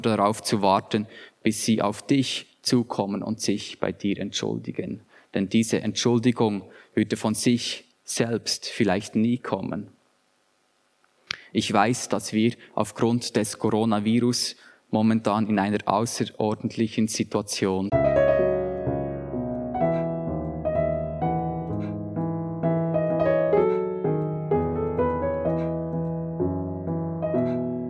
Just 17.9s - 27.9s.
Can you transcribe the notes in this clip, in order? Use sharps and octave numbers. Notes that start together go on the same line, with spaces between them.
C#2 E5
D#5
C#5
D#5
F#3
C#2
B2
F#5
E3 E5
D#2
D#5
D#2 E5
E3 F#5
G#2
E3
E3 E5
D#5
E3
D#5
C#5
G#4
F#3 A4
D#3 G#4
E2 G#4
A4
E2 B4
C#5
E3 D#5
E3
F#2
E3
D#5
B2 E5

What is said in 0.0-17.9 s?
darauf zu warten, bis sie auf dich zukommen und sich bei dir entschuldigen. Denn diese Entschuldigung würde von sich selbst vielleicht nie kommen. Ich weiß, dass wir aufgrund des Coronavirus momentan in einer außerordentlichen Situation